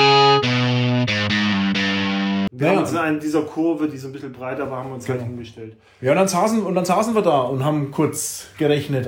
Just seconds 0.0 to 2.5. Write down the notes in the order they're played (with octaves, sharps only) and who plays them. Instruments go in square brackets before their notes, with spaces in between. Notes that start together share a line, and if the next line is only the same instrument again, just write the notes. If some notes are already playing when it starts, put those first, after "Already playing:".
Already playing: [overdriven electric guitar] C#3 [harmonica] G#4
[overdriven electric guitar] B2
G#2
G#2
G2
G2